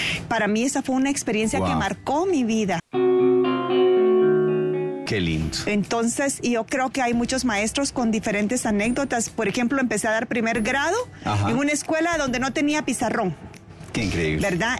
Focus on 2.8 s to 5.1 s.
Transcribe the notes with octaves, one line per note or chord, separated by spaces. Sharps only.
C3 F#4
C3
C4 F4
C4 F#4
A3
D#3
C#4
C#4